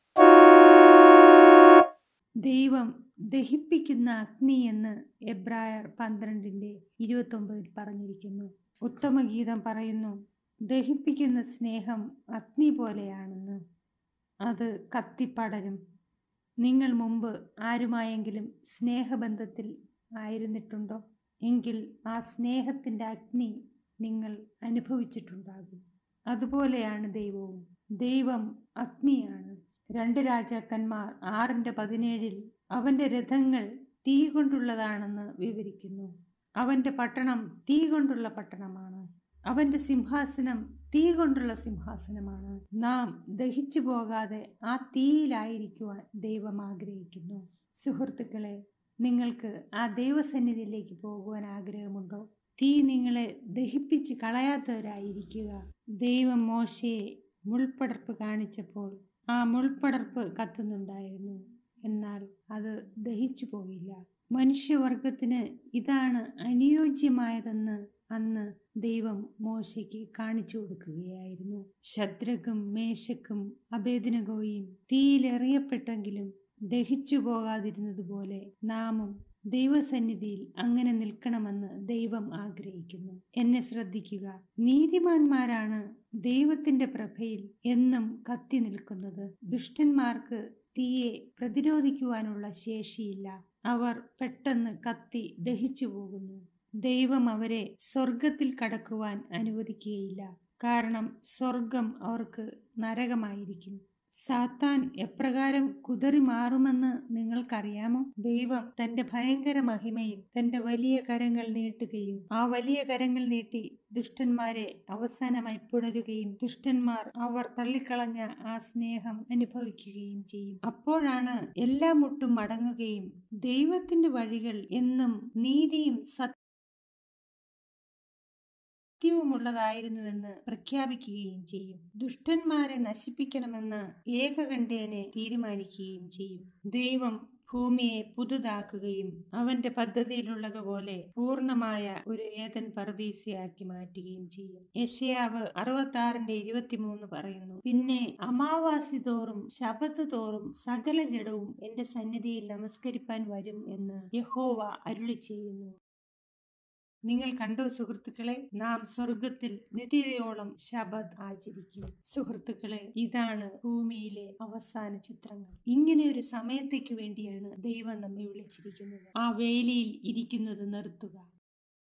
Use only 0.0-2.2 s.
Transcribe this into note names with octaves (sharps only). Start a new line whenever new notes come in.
D#4 F4 F#4 C#5